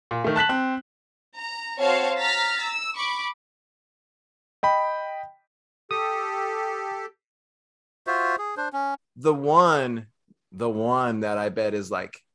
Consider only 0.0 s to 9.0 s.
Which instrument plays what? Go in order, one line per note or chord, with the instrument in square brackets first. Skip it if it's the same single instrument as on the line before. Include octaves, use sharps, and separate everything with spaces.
[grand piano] A#2
D#3 A3
A5 F#6 B6 F#7
C4 F#6
[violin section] A#5
C4 F#4 C5 C#5 F5 A5
A#5 F6 A6 B6
E6
B5 C#6 D6
[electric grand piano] D#5 G5 B5
[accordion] G4 A4 [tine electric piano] D#6
[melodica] F4 F#4 C5 E5
G#4
D4 C5
C#4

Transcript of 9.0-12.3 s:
the one, the one that I bet is like